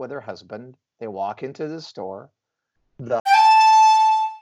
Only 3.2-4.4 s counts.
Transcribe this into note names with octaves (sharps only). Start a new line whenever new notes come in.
G5
A5